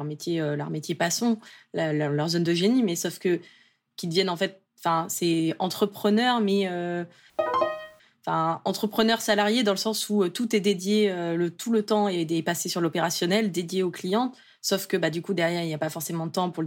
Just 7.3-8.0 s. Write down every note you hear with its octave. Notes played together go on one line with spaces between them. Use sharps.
D#5
B4
C6
D#5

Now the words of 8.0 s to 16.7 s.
enfin entrepreneur salarié dans le sens où euh, tout est dédié, le tout le temps est, passé sur l'opérationnel, dédié aux clients. Sauf que bah du coup derrière il n'y a pas forcément de temps pour le